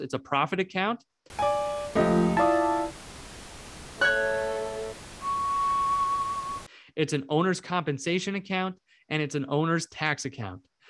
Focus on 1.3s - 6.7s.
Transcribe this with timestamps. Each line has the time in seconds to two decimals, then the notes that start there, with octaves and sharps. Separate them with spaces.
1.39 D5 G#5
1.95 C#2 F3 A3 G4 D#5
2.37 E4 F4 D5 A5 D#6
4.01 A3 A4 C#5 F#6 G#6
5.22 C#6